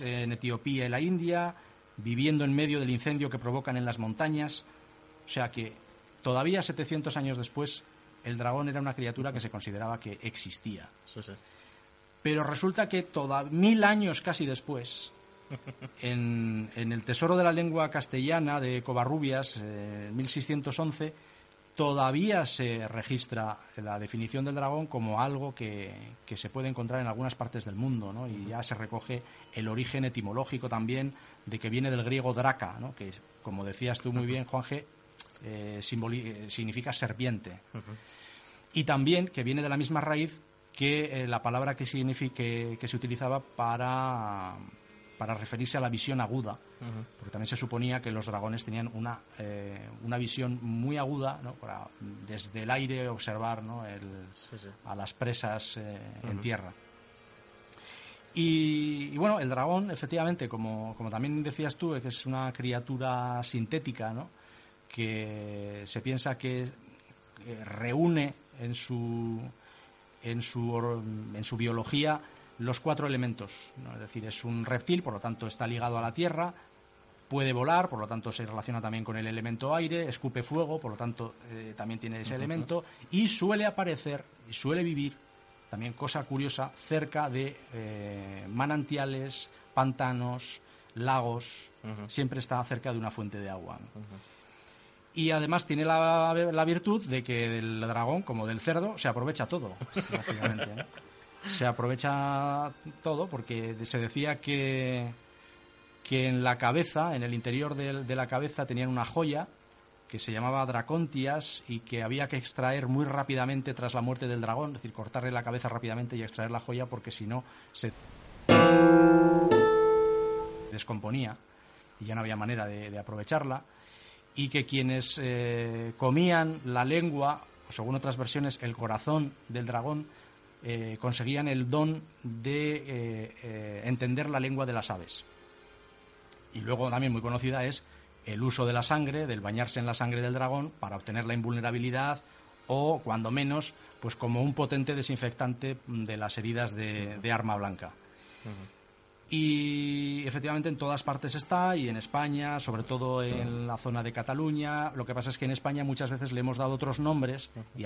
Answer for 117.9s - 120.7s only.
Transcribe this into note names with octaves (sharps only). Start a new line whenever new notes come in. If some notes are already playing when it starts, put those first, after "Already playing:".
E3 F3
A4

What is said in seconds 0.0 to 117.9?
en Etiopía y la India, viviendo en medio del incendio que provocan en las montañas. O sea que todavía 700 años después, el dragón era una criatura que se consideraba que existía. Sí, sí. Pero resulta que toda, mil años casi después, en, en el Tesoro de la Lengua Castellana de Covarrubias, eh, 1611, todavía se registra la definición del dragón como algo que, que se puede encontrar en algunas partes del mundo, ¿no? Y ya se recoge el origen etimológico también de que viene del griego draca, ¿no? Que, como decías tú muy bien, Juan G., eh, eh, significa serpiente. Y también que viene de la misma raíz que eh, la palabra que, signifi- que, que se utilizaba para, para referirse a la visión aguda, porque también se suponía que los dragones tenían una, eh, una visión muy aguda, ¿no? para desde el aire observar ¿no? el- Sí, sí. a las presas eh, en tierra. Y, y bueno, el dragón, efectivamente, como, como también decías tú, que es una criatura sintética, ¿no? que se piensa que reúne en su, en, su, en su biología los cuatro elementos. ¿no? Es decir, es un reptil, por lo tanto está ligado a la tierra, puede volar, por lo tanto se relaciona también con el elemento aire, escupe fuego, por lo tanto eh, también tiene ese elemento, y suele aparecer y suele vivir, también cosa curiosa, cerca de eh, manantiales, pantanos, lagos, siempre está cerca de una fuente de agua. ¿no? Y además tiene la, la virtud de que del dragón, como del cerdo, se aprovecha todo, ¿no? Se aprovecha todo porque se decía que, que en la cabeza, en el interior del- de, la cabeza, tenían una joya que se llamaba Dracontias y que había que extraer muy rápidamente tras la muerte del dragón, es decir, cortarle la cabeza rápidamente y extraer la joya porque si no se